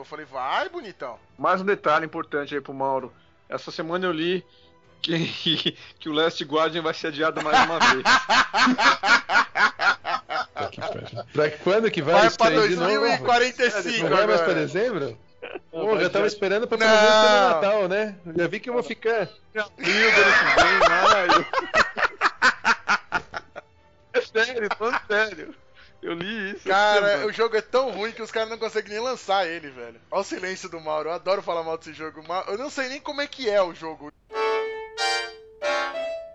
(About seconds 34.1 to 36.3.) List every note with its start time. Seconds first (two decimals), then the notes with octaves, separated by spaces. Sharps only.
34.32 D4 G4 A4 C#5 E5 G5
34.97 F4 A#4 D5 G5
35.62 C#4 F4 A#4 D5 E5 G5
35.94 E5